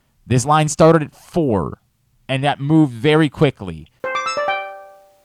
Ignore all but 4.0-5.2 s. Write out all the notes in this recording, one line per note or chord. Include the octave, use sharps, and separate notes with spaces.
C5
D6
E6
D5
G5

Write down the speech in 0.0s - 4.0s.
this line started at four, and that moved very quickly.